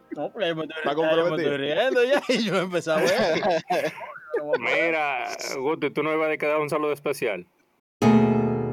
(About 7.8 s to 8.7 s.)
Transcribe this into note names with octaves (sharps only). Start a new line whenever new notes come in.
D#2 B2 A3 G#4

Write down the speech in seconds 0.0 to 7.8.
No, pero ya me estoy, ¿Está ya yo me estoy riendo ya y yo empecé a ver. Mira, Guti, tú no ibas a quedar un saludo especial.